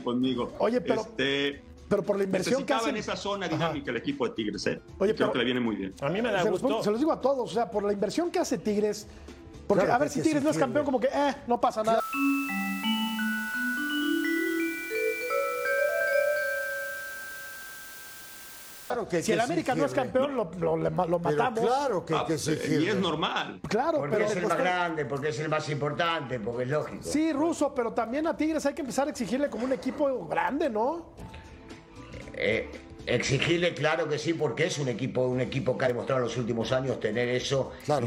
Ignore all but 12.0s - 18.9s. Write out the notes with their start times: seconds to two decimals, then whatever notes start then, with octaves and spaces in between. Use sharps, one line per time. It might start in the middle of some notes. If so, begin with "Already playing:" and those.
Already playing: E6
12.13 C#4 E7
12.49 G3 B6
12.83 A3 F#7
13.19 F#6
13.54 B3 F#6
13.77 D4
13.90 D4 F#7
14.02 E4
14.24 E4 B6
14.36 F#4
14.47 E4
14.60 D7
14.90 A4
14.95 B4 D7
15.21 B4
15.30 C#5 E6
15.65 C#5 G6
15.78 D5
15.89 E5
16.01 G6
16.07 C#5
16.13 D5
16.36 C#5 G6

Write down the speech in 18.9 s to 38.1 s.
Claro que hay si el América no es campeón, lo, lo- lo Pero matamos. claro que Ah, que y exigirle. es normal. Claro, Porque pero. es el más grande, porque es el más importante, porque es lógico. Sí, ruso, pero también a Tigres hay que empezar a exigirle como un equipo grande, ¿no? Eh, exigirle, claro que sí, porque es un equipo, un equipo que ha demostrado en los últimos años tener eso, Claro.